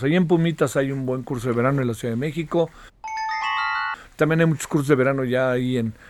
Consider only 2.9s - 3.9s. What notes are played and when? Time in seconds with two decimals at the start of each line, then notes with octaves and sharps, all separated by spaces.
3.04 A5 C#7
3.16 A5 A6 C#7
3.29 D#6 A#6 C7
3.41 G#5 C6 C#6 B6 E7 F#7
3.57 D#6 F6 B6
3.75 F#6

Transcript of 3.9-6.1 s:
También hay muchos cursos de verano ya ahí en,